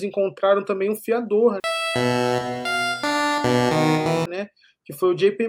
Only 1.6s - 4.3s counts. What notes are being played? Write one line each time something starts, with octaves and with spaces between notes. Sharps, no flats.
E5
B2
F5
D4
B2
D#3
E3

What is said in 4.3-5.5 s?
né? Que foi o JP